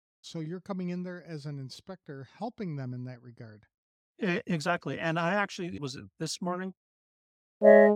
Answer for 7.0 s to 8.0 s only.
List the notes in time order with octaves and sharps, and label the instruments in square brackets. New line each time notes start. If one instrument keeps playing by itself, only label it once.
[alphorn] G#3 [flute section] C#5 D#5 E5